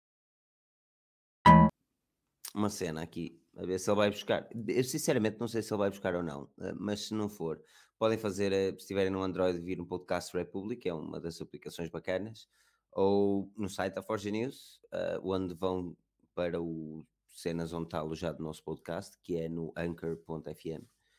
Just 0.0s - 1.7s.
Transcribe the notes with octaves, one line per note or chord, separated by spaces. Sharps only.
D#2 A2 E3 G#3 B5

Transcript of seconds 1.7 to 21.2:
uma cena aqui, a ver se ele vai buscar. Eu sinceramente não sei se ele vai buscar ou não, eh, mas se não for, podem fazer, eh, se estiverem no Android, vir um podcast Republic, é uma das aplicações bacanas, ou no site da Forge News, eh, onde vão para o cenas onde está alojado o nosso podcast, que é no anchor.fm.